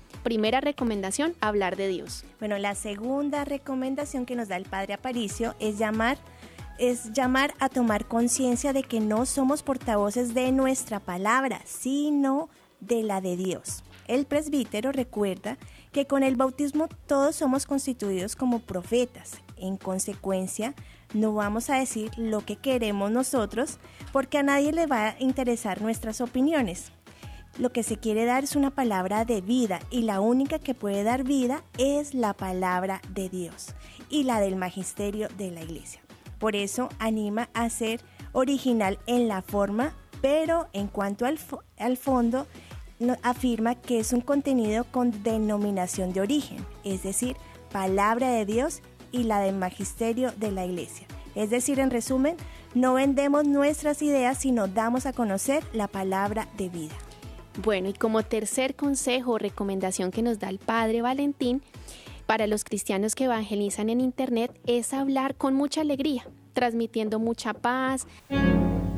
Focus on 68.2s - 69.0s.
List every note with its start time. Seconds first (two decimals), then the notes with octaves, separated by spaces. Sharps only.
68.31 G#1 F#2 F3 C#4